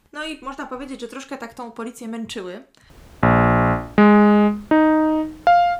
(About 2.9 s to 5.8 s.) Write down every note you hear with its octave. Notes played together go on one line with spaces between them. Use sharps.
A#1
G#3
D#4
F5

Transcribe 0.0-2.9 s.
No i można powiedzieć, że troszkę tak tą policję męczyły.